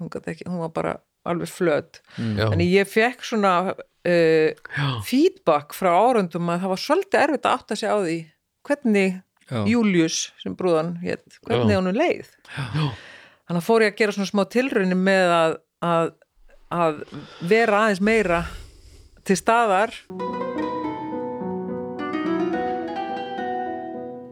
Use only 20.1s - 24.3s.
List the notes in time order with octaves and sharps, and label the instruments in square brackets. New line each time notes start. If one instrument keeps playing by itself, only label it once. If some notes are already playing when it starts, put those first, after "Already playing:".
Already playing: [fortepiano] F#3
[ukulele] B4
[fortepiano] B3
[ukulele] B4
C5
[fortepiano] D#4 [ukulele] A#4
[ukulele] B4
[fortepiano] D#4 [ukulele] A4
[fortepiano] B3
F#3
B3
[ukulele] D4 [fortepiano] F#4
[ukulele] D#4
[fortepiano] F#3 [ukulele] E4
[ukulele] F4
[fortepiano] B3 [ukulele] F#4
[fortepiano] E4
[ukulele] G#4
G4
[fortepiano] B3
[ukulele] G4
[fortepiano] B3 [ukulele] F#4
[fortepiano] E4
B3